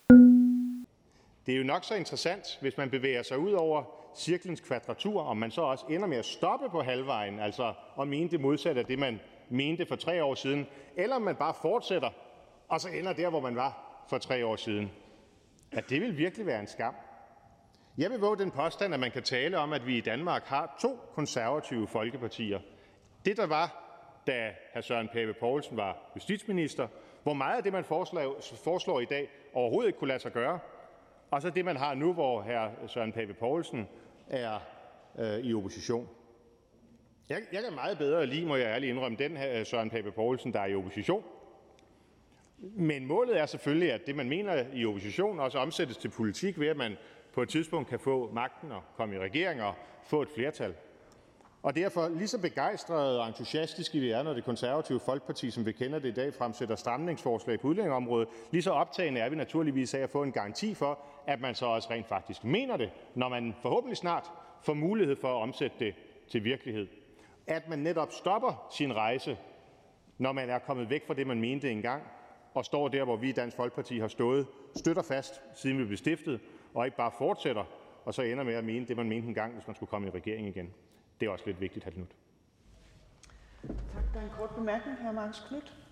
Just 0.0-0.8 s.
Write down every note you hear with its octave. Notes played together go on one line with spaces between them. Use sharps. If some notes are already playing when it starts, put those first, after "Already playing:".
B3